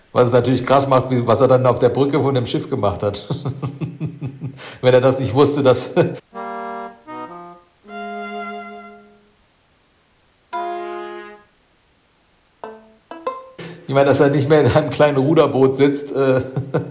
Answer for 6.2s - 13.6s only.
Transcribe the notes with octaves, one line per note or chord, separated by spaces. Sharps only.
G3 A#3
B2 D#4
F3
G#3 F5
G#3 F4 F5 B5
A3
E4
C5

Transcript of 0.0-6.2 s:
Was es natürlich krass macht, was er dann auf der Brücke von dem Schiff gemacht hat. Wenn er das nicht wusste, dass,